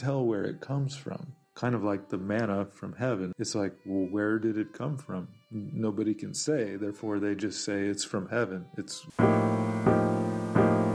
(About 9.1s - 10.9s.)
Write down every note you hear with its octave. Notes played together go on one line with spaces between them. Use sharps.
A2 F3 A#3 D#4 G4
A2 F3 A#3 D#4 G4
A2 F3 A#3 D#4 G4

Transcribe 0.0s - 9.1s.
tell where it comes from. Kind of like the manna from heaven. It's like, well, where did it come from? Nobody can say, therefore, they just say it's from heaven, it's